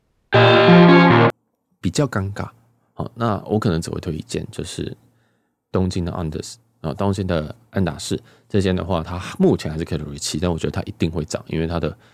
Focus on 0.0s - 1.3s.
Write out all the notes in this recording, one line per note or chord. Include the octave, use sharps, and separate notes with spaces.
A#2 G4 D#5
F3
C#4
D#2 A#2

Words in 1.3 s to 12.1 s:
比较尴尬。好，那我可能只会推一件，就是 东京的 Under。啊，东京的安达仕这间的话，它目前还是 Category 七，但我觉得它一定会涨，因为它的